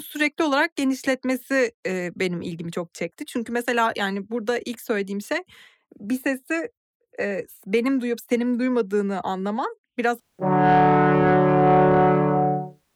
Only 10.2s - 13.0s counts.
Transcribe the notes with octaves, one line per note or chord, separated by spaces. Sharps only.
D3 F#3